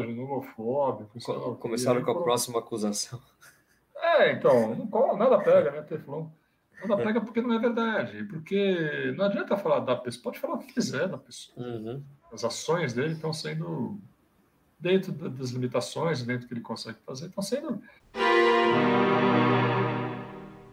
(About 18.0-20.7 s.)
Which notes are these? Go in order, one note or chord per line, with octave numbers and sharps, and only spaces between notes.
A#3 F4 G4 A#4 B4
B2 D#3 G3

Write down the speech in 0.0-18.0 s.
homofóbico. Co começaram com a colou. próxima acusação. É, então, não cola, nada pega, né, Teflon? Nada pega porque não é verdade, porque não adianta falar da pessoa, pode falar o que quiser da pessoa. Uhum. As ações dele estão sendo dentro das limitações, dentro do que ele consegue fazer, estão sendo